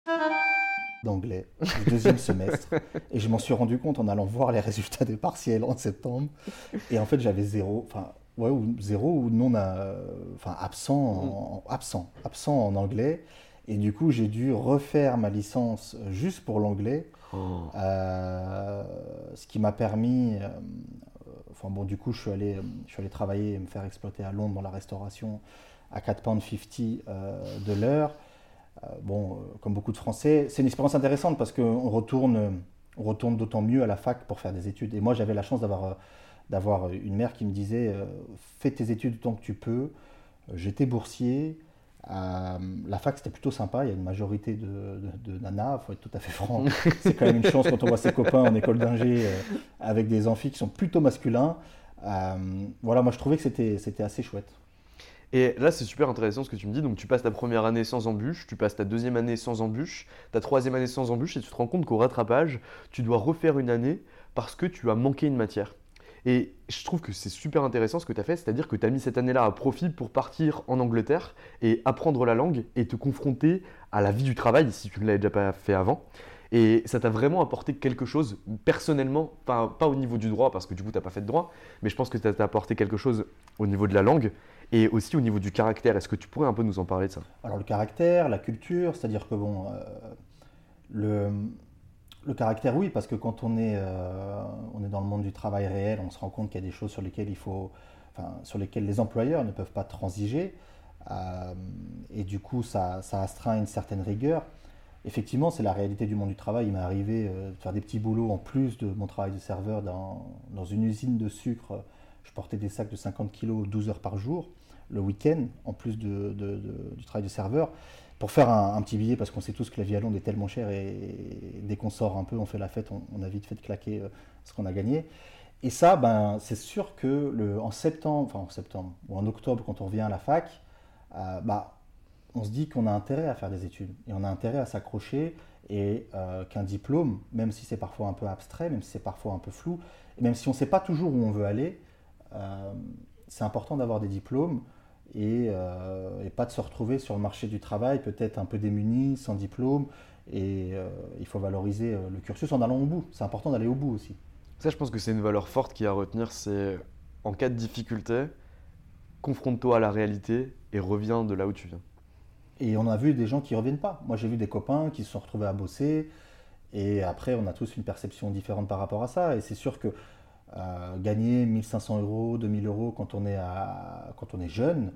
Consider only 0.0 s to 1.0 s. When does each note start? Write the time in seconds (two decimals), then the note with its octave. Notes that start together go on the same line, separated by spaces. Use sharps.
0.07 E4
0.19 D#4
0.30 G5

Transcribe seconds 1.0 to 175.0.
d'anglais le deuxième semestre. Et je m'en suis rendu compte en allant voir les résultats des partiels en septembre. Et en fait, j'avais zéro, enfin, ouais, ou zéro ou non, euh, enfin, absent, en, absent, absent en anglais. Et du coup, j'ai dû refaire ma licence juste pour l'anglais. Oh. Euh, ce qui m'a permis. Euh, enfin, bon, du coup, je suis allé, je suis allé travailler et me faire exploiter à Londres dans la restauration à 4 pounds 50 euh, de l'heure. Euh, bon, euh, comme beaucoup de Français, c'est une expérience intéressante parce qu'on retourne, on retourne d'autant mieux à la fac pour faire des études. Et moi, j'avais la chance d'avoir d'avoir une mère qui me disait fais tes études tant que tu peux. J'étais boursier. la fac c'était plutôt sympa, il y a une majorité de, de, nanas, il faut être tout à fait franc. C'est quand même une chance quand on voit ses copains en école d'ingé avec des amphis qui sont plutôt masculins. voilà, moi je trouvais que c'était assez chouette. Et là, c'est super intéressant ce que tu me dis. Donc, tu passes ta première année sans embûche, tu passes ta deuxième année sans embûche, ta troisième année sans embûche, et tu te rends compte qu'au rattrapage, tu dois refaire une année parce que tu as manqué une matière. Et je trouve que c'est super intéressant ce que tu as fait, c'est-à-dire que tu as mis cette année-là à profit pour partir en Angleterre et apprendre la langue et te confronter à la vie du travail si tu ne l'avais déjà pas fait avant. Et ça t'a vraiment apporté quelque chose personnellement, pas au niveau du droit parce que du coup tu n'as pas fait de droit, mais je pense que ça t'a apporté quelque chose au niveau de la langue et aussi au niveau du caractère. Est-ce que tu pourrais un peu nous en parler de ça? Alors le caractère, la culture, c'est-à-dire que bon, euh, le, caractère oui, parce que quand on est, euh, on est dans le monde du travail réel, on se rend compte qu'il y a des choses sur lesquelles il faut, enfin, sur lesquelles les employeurs ne peuvent pas transiger, euh, et du coup ça, ça astreint une certaine rigueur. Effectivement, c'est la réalité du monde du travail. Il m'est arrivé de faire des petits boulots en plus de mon travail de serveur dans, dans une usine de sucre. Je portais des sacs de 50 kg 12 heures par jour le week-end, en plus du travail de serveur, pour faire un, petit billet, parce qu'on sait tous que la vie à est tellement chère, et, dès qu'on sort un peu, on fait la fête, on, a vite fait de claquer euh, ce qu'on a gagné. Et ça, ben, c'est sûr que en septembre, enfin en septembre, ou en octobre, quand on revient à la fac, euh, bah, on se dit qu'on a intérêt à faire des études, et on a intérêt à s'accrocher, et euh, qu'un diplôme, même si c'est parfois un peu abstrait, même si c'est parfois un peu flou, et même si on ne sait pas toujours où on veut aller, c'est important d'avoir des diplômes euh, et, pas de se retrouver sur le marché du travail peut-être un peu démuni, sans diplôme. Et euh, il faut valoriser euh, le cursus en allant au bout. C'est important d'aller au bout aussi. Ça, je pense que c'est une valeur forte qui à retenir, c'est en cas de difficulté, confronte-toi à la réalité et reviens de là où tu viens. Et on a vu des gens qui reviennent pas. Moi, j'ai vu des copains qui se sont retrouvés à bosser. Et après, on a tous une perception différente par rapport à ça. Et c'est sûr que euh, gagner 1500 euros, 2000 euros quand on est, à, quand on est jeune,